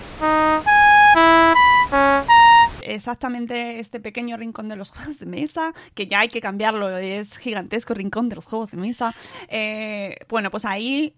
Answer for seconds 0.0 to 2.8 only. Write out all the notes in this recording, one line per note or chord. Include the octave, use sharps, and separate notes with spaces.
D#4
G#5
E4
B5
C#4
A#5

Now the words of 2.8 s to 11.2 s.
exactamente este pequeño rincón de los juegos de mesa, que ya hay que cambiarlo, es gigantesco rincón de los juegos de mesa, eh, bueno, pues ahí